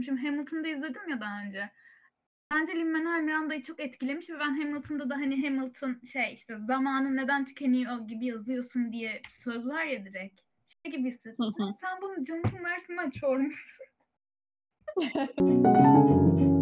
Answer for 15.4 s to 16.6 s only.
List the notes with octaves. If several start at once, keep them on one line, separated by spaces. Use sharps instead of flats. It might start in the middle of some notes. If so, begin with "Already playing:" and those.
Already playing: F#3 C#4
B2
G#3 F#5
F#5
C#3
A5
D3 G#5
F#2
E3
C#4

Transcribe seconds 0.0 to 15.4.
Şimdi Hamilton'da izledim ya daha önce. Bence Lin-Manuel Miranda'yı çok etkilemiş ve ben Hamilton'da da hani Hamilton şey işte zamanın neden tükeniyor gibi yazıyorsun diye bir söz var ya direkt. Şey gibi hissettim. Sen bunu Jonathan Larson'dan çormuşsun.